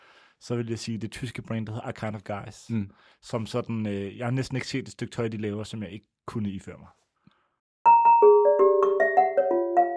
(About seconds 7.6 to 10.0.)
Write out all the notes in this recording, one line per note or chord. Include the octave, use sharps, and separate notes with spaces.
A#5
A#5
G#4
D5
G4
C#6
E5
F#5
C#5
F4
F5